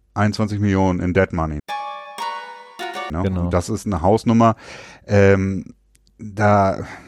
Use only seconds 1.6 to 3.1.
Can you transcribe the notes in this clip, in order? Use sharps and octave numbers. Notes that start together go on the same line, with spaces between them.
D5 G#5 C#6
B4 A#5 C#6
F4 F#4 A#4
F#4 C#5 D5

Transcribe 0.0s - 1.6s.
21 Millionen in Dead Money.